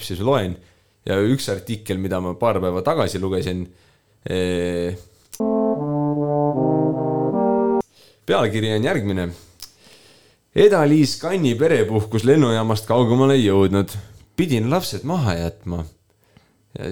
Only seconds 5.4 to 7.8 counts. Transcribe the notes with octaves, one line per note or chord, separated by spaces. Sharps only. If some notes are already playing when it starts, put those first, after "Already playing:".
Already playing: A3 C4
D3
D3
C3 D#3
C3 D#3
G3 A#3